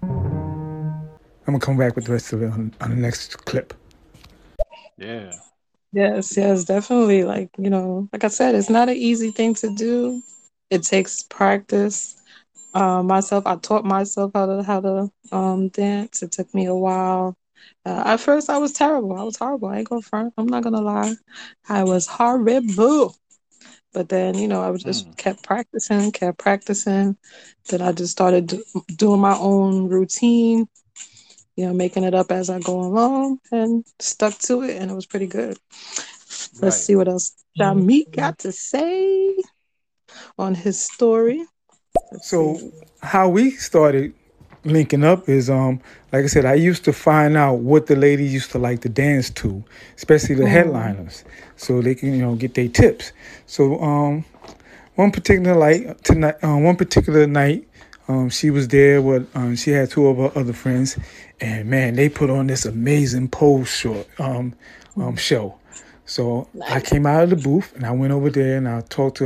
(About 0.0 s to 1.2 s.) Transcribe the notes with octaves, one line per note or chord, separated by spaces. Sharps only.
F#3
C3
F#2
D3
D#3